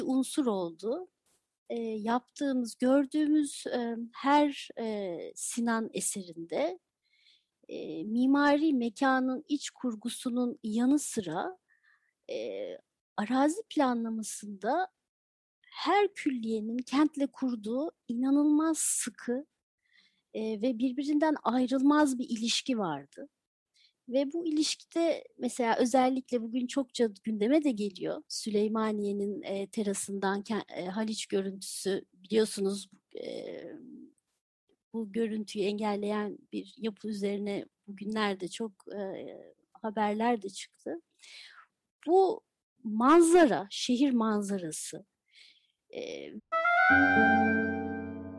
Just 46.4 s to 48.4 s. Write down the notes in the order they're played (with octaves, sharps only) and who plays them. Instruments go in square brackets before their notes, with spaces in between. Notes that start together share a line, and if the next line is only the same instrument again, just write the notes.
[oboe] E5
F5
F#5
[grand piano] F#2 [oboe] G5
[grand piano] A3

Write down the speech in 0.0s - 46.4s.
unsur oldu. E, yaptığımız, gördüğümüz e, her e, Sinan eserinde e, mimari mekanın iç kurgusunun yanı sıra e, arazi planlamasında her külliyenin kentle kurduğu inanılmaz sıkı e, ve birbirinden ayrılmaz bir ilişki vardı. Ve bu ilişkide mesela özellikle bugün çokça gündeme de geliyor. Süleymaniye'nin e, terasından e, Haliç görüntüsü biliyorsunuz e, bu görüntüyü engelleyen bir yapı üzerine bugünlerde çok e, haberler de çıktı. Bu manzara, şehir manzarası e,